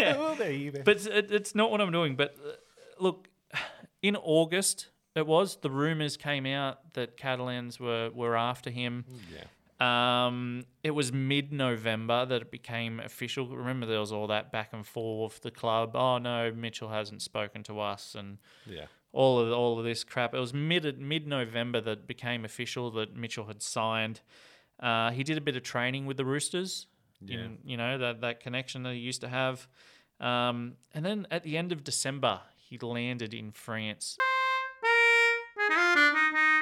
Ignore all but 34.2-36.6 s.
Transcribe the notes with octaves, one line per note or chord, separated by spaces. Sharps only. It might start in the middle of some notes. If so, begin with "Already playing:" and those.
Already playing: C5
A#4
G#4
D#4
F4
D4
D#4
D#4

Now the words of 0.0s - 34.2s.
Oh, baby. but it, it's not what I'm doing. But uh, look, in August it was the rumors came out that Catalans were were after him. yeah. Um, it was mid November that it became official. Remember, there was all that back and forth. The club, oh no, Mitchell hasn't spoken to us, and Yeah. all of all of this crap. It was mid mid November that it became official that Mitchell had signed. Uh, he did a bit of training with the Roosters. In, you know that that connection that he used to have. Um, and then at the end of December, he landed in France.